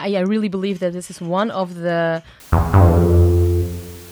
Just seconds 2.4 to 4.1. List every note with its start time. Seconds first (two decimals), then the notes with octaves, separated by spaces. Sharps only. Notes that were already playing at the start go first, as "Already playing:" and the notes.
2.52 E2
2.73 G2
2.80 F2
2.88 E2
2.96 F2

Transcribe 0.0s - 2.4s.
I I really believe that this is one of the